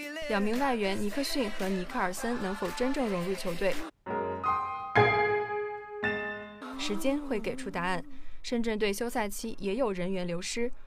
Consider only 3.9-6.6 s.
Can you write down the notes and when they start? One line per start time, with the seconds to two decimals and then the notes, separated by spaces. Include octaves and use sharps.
4.06 F#2 G#3 A#4
4.44 G5 C6 D#6
4.96 G#4 D#6 G#6 C7 D7
6.03 G#3 A6 E7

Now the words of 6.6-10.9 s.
时间会给出答案。深圳队休赛期也有人员流失。